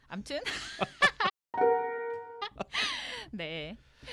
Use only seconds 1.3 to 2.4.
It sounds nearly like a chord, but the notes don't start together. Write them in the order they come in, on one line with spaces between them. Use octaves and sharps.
A#5 F#5 A#4